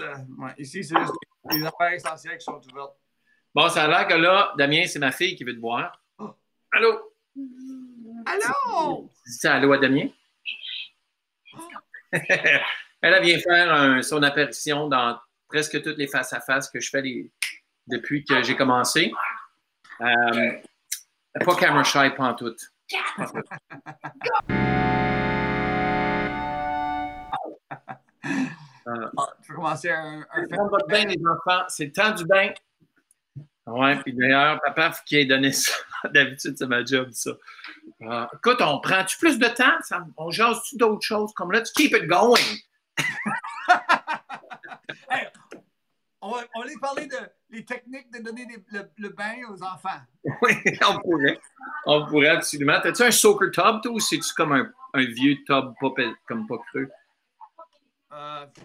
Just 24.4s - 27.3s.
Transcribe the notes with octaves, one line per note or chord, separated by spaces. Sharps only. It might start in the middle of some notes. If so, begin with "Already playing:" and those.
C2 F3 G#3 D4 F#5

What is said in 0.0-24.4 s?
euh, ouais, ici, c'est juste les affaires essentielles qui sont ouvertes. Bon, ça a l'air que là, Damien, c'est ma fille qui veut te voir. Oh. Allô? Allô? Tu dis ça allô à Damien? Elle elle vient faire un- son apparition dans presque toutes les face-à-face que je fais les- depuis que j'ai commencé. Euh, pas camera shy, pas en tout.